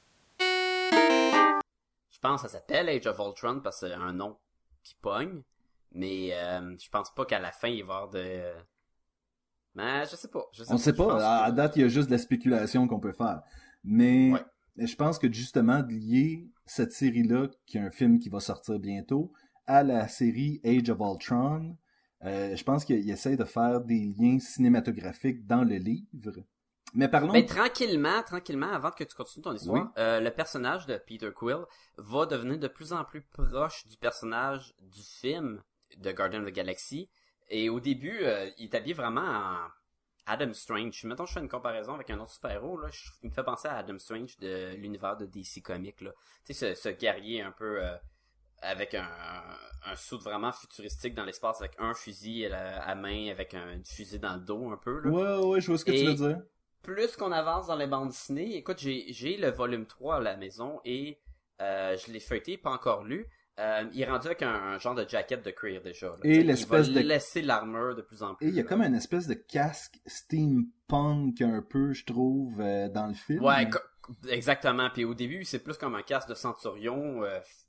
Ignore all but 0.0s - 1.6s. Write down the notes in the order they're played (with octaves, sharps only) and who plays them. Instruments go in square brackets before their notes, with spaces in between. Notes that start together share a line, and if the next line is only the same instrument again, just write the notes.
[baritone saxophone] F#4
[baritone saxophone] D#4 [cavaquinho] E4 A#4
[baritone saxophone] C4
[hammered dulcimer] D4 G4 [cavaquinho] D#4 G#4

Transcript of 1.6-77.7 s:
je pense que ça s'appelle Age of Ultron parce que c'est un nom qui pogne, mais euh, je pense pas qu'à la fin, il va y avoir de... Mais je sais pas. Je sais On sait pas. À, à que- date, il y a juste de la spéculation qu'on peut faire. Mais Ouais. je pense que justement de lier cette série-là, qui est un film qui va sortir bientôt, à la série Age of Ultron. Euh, je pense qu'il essaie de faire des liens cinématographiques dans le livre. Mais parlons... Mais tranquillement, tranquillement, avant que tu continues ton histoire, euh, le personnage de Peter Quill va devenir de plus en plus proche du personnage du film de Guardian of the Galaxy. Et au début, euh, il est habillé vraiment en Adam Strange. Mettons, je fais une comparaison avec un autre super-héros, là, je- il me fait penser à Adam Strange de l'univers de DC Comics, là. Tu sais, ce, ce guerrier un peu... euh, avec un, un saut vraiment futuristique dans l'espace, avec un fusil à, la- à main, avec un fusée dans le dos un peu. Là Ouais, ouais, je vois ce que tu veux dire. Plus qu'on avance dans les bandes dessinées, écoute, j'ai j'ai le volume 3 à la maison et euh, je l'ai feuilleté, pas encore lu. Euh, il est rendu avec un, un genre de jacket de cuir déjà. là. Et l'espèce de- laisser l'armure de plus en plus. Et il y a là. comme une espèce de casque steampunk un peu, je trouve, euh, dans le film. Ouais, exactement. Puis au début, c'est plus comme un casque de centurion euh,